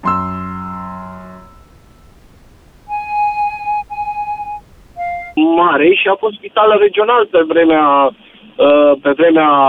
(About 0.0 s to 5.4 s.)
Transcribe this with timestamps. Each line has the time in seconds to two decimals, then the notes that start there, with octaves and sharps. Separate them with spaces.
0.03 F#2 C6 E6
2.88 G#5
3.89 G#5
4.96 F5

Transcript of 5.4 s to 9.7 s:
mare și a fost spital regional pe vremea uh, pe vremea